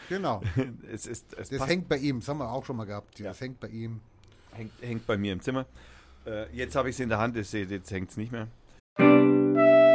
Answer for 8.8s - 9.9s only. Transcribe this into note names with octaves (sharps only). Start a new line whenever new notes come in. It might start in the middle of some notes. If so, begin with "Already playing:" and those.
C3 G3 B3 D4 D5
E5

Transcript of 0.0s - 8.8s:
Genau. Es ist, es Das passt, hängt bei ihm, das haben wir auch schon mal gehabt. Das hängt bei ihm. hängt, hängt bei mir im Zimmer. Äh, jetzt habe ich es in der Hand, jetzt hängt es nicht mehr.